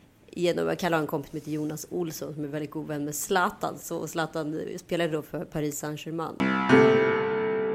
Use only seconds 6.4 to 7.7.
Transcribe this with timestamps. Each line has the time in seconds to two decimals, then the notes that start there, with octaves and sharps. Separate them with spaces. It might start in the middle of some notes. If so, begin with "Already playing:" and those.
Already playing: C2
6.69 C3 A3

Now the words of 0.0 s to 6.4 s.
genom, jag kallar en kompis som heter Jonas Olsson som är väldigt god vän med Zlatan. Så Zlatan spelade då för Paris Saint-Germain.